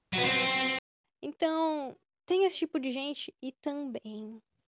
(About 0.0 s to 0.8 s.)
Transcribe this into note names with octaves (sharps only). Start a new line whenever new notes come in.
F#3
B3
C4